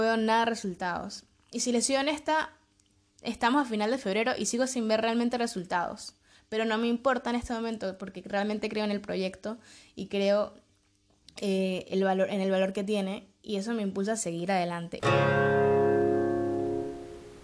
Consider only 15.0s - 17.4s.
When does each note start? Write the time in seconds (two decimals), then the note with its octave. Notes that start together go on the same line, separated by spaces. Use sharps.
15.03 G#2 C#3 F3